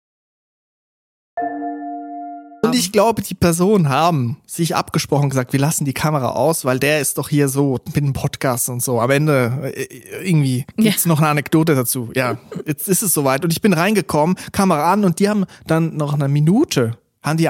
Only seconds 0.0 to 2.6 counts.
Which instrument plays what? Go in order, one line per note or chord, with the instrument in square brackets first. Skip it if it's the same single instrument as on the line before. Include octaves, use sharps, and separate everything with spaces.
[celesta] D4 A#4 A6 [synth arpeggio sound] F5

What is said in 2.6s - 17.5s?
Und ich glaube, die Personen haben sich abgesprochen gesagt, wir lassen die Kamera aus, weil der ist doch hier so mit dem Podcast und so. Am Ende äh, irgendwie gibt's noch eine Anekdote dazu. Ja, jetzt ist es soweit. Und ich bin reingekommen, Kamera an und die haben dann noch eine Minute, haben die